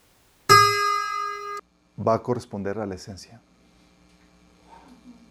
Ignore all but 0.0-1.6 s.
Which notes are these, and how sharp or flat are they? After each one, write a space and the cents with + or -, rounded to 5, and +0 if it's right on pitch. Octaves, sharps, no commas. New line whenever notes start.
G#4 -30 D#6 +45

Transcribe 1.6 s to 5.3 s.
va a corresponder a la esencia.